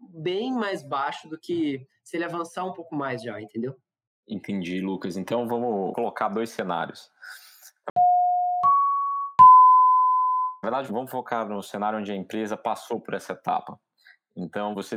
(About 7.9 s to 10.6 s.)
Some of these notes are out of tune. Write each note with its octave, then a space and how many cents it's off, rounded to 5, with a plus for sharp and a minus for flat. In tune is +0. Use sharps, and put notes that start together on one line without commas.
F5 +45
C#6 +15
B5 +40